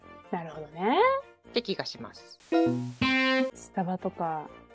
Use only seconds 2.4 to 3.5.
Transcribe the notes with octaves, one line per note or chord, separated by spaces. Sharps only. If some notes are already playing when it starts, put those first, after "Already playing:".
E4 B4 F5
B2
C4 C5 C6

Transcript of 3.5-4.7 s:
スタバとか、